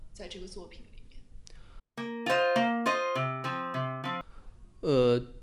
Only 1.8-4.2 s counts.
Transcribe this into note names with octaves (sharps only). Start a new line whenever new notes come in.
A#3
F4 C5 D#5
A#3
F4 C5 D#5
C3
F3 C4
C3
F3 C4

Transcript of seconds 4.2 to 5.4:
呃，